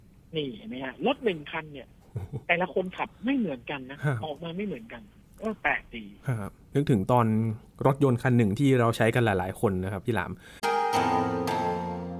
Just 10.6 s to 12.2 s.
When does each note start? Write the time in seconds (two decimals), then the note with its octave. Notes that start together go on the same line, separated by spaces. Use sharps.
10.63 G#4 A#4 G5 G#5
10.93 F2 A2 B3 C4 A#4
11.47 F2 A#3